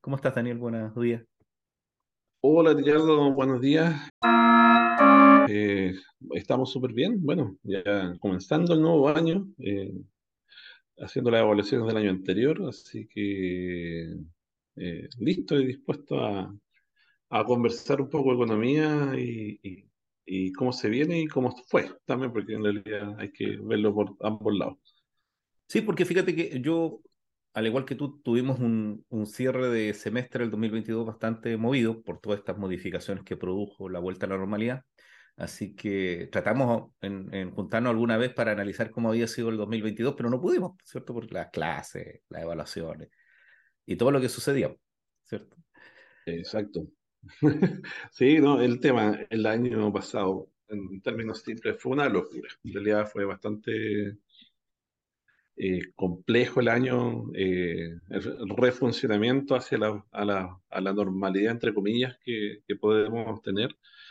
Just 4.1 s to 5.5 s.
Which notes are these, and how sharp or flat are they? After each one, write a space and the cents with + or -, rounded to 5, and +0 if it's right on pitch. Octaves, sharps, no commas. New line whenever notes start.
A#3 +10 F4 -35 E6 -35
G#3 +10 C#4 -15 D5 +0